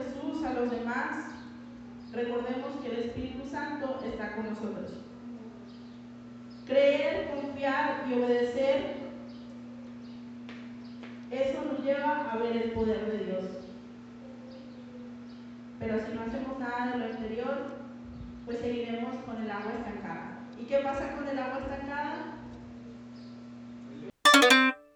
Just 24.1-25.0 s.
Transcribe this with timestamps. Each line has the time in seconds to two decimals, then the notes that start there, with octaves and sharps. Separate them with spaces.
24.25 D5
24.34 C#4
24.42 B3
24.50 C4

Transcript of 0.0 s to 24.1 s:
Jesús a los demás. Recordemos que el Espíritu Santo está con nosotros. Creer, confiar y obedecer, eso nos lleva a ver el poder de Dios. Pero si no hacemos nada de lo exterior, pues seguiremos con el agua estancada. ¿Y qué pasa con el agua estancada?